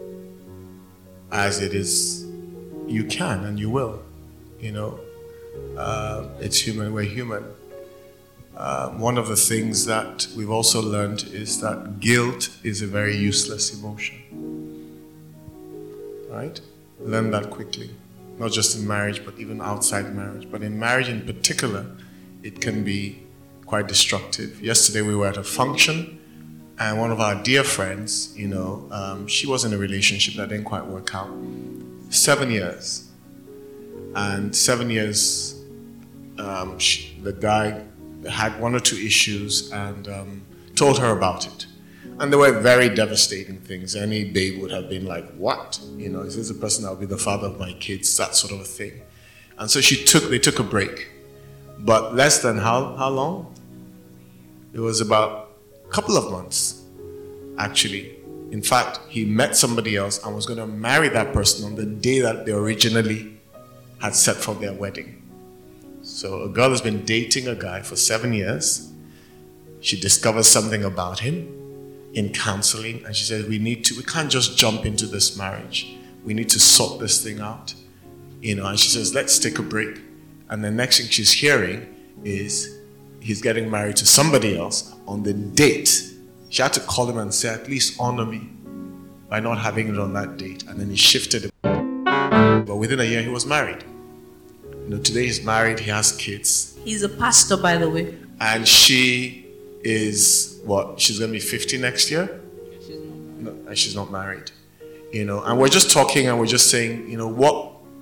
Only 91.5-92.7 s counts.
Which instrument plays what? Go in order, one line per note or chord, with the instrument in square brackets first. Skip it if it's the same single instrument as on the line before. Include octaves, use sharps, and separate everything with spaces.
[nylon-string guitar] E2 D3 G3
C4
[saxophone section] C#3 G3 F#4
[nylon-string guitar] D2 A2 [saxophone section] G3 A3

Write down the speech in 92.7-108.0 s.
But within a year, he was married. You know, today he's married, he has kids. He's a pastor, by the way. And she is what? She's going to be 50 next year? No, and she's not married. You know, and we're just talking and we're just saying, you know, what